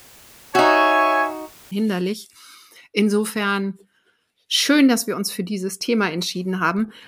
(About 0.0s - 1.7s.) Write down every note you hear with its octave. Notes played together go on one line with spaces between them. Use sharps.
D#4 F#4 C#5 E5 G#5